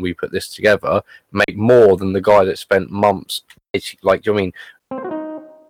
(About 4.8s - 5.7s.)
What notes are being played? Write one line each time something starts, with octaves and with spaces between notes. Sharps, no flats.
C4
C5
F#4
D#4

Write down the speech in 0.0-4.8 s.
we put this together? Make more than the guy that spent months, like, do you know I mean,